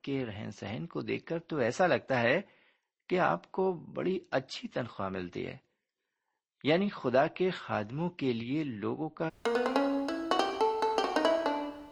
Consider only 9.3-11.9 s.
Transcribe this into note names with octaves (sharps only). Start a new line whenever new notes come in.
A#3
B3
C4
C#4
E4
F#4
G4
A4
A4
G4
F#4
D#4
E4
D4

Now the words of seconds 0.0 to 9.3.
کے رہن سہن کو دیکھ کر تو ایسا لگتا ہے کہ آپ کو بڑی اچھی تنخواہ ملتی ہے۔ یعنی خدا کے خادموں کے لیے لوگوں کا